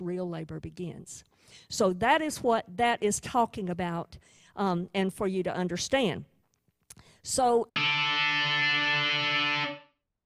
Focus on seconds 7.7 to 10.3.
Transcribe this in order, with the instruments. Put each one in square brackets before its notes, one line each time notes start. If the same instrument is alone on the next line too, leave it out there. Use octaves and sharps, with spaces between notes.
[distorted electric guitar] D4 A4